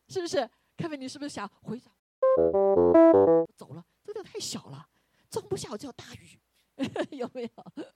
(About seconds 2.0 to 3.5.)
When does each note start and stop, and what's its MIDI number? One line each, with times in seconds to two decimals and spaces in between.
2.22 2.34 72
2.37 2.48 40
2.53 2.71 55
2.76 2.93 41
2.94 3.08 64
3.13 3.23 43
3.26 3.40 52